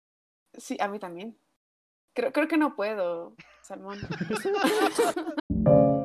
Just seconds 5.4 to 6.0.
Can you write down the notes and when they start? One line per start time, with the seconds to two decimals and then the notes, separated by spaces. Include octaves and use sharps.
5.50 F1
5.66 C#3 C5 D5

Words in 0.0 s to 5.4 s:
sí, a mí también. Creo, creo que no puedo, Salmón.